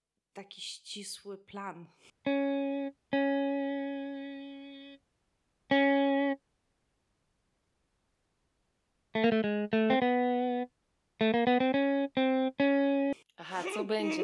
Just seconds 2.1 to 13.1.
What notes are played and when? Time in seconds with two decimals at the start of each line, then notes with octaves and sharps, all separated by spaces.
2.27 C#4
3.13 C#4
5.71 C#4
9.15 A3
9.24 A#3
9.32 A3
9.44 G#3
9.73 A3
9.90 C4
10.02 B3
11.21 A3
11.34 A#3
11.47 B3
11.60 C4
11.74 C#4
12.17 C4
12.60 C#4